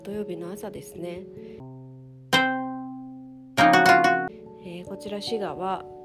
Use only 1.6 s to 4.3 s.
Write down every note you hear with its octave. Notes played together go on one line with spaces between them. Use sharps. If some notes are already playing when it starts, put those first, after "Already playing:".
Already playing: C3
C4 C5
C#3 F3 A#3 C4 D#4 A#4
F#4
F4 F#4
F#4